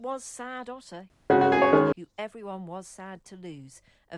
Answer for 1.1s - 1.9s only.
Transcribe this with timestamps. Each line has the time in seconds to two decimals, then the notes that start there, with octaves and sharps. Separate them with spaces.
1.30 C#3 G#3 C#4 F#4
1.41 F#4
1.52 G#4
1.62 C#5
1.73 D#3 G#3 C#4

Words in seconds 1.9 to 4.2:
who everyone was sad to lose. A